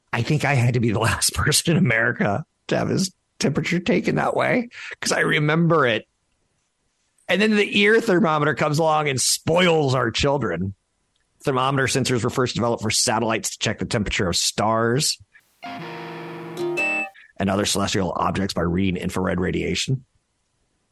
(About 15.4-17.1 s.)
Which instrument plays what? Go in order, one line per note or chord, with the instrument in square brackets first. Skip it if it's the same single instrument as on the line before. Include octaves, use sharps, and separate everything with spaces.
[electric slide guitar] G#2 C4 F5
E3 F4 A#4
[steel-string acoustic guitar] C3 D#3 F4
[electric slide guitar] A3 D#4 [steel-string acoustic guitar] D5 D#5 G5 [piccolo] E7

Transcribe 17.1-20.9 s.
and other celestial objects by reading infrared radiation.